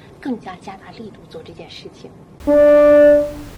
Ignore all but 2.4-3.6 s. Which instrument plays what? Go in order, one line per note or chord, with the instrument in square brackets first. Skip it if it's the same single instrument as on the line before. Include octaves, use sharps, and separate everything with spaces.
[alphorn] D4